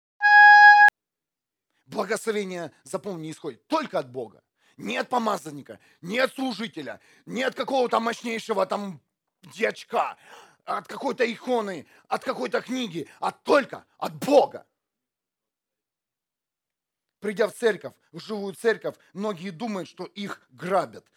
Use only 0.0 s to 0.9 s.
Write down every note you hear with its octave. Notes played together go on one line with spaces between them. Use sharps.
G#5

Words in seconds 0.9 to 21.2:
Благословение, запомни, исходит только от Бога. Не от помазанника, не от служителя, не от какого-то мощнейшего там дьячка, от какой-то иконы, от какой-то книги, а только от Бога придя в церковь, в живую церковь, многие думают, что их грабят.